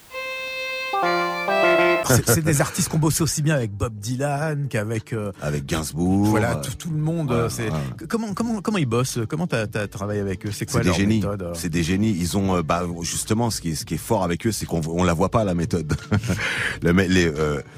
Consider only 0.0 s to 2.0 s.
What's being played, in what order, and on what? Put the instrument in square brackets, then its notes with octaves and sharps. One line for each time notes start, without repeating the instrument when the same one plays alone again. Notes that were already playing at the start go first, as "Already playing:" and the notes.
[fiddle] C5
[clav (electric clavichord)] G4
[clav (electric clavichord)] F3 F4 [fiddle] D5
[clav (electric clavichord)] G3 G4 [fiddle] E5
[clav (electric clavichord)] F3 F4
F3 F4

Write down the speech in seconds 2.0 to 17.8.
c'est- des artistes qui ont bossé aussi bien avec Bob Dylan qu'avec euh, avec Gainsbourg. voilà euh, tout, tout le monde. ouais, c'est ouais. comment comment comment ils bossent Comment t'as as travaillé avec eux C'est quoi C'est des leur génies. méthode euh C'est des génies. Ils ont, euh, bah, justement, ce qui est, ce qui est fort avec eux, c'est qu'on on la voit pas la méthode. Le mec- les, euh,